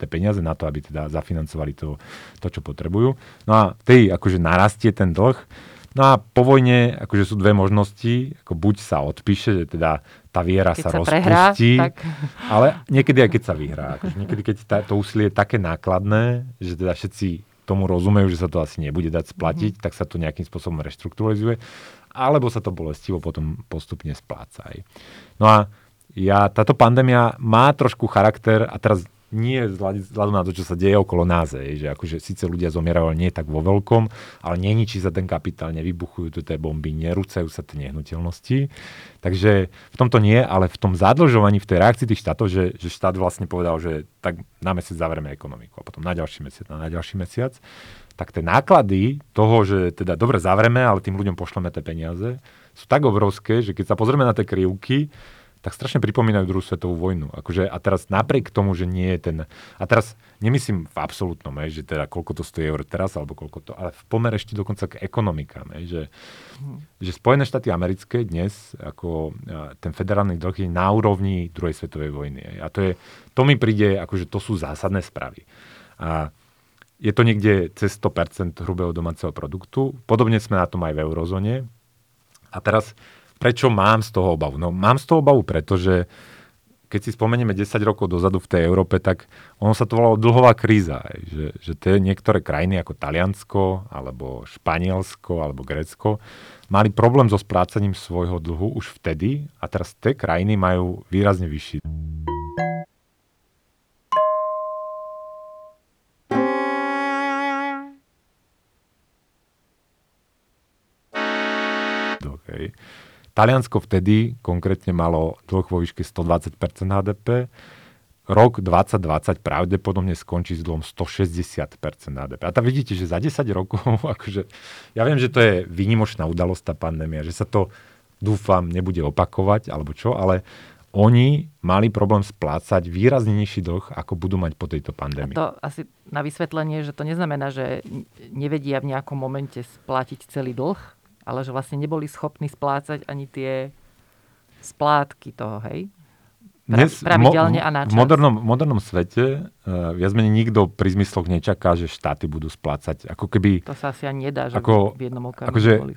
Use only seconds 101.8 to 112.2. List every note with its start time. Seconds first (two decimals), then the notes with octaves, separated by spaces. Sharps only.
101.85 D#2
102.28 F4
102.58 E3 D5 F#5
104.12 D#5 C6
106.31 C4 C#4 G4
111.14 A3 C#4 D#4 F#4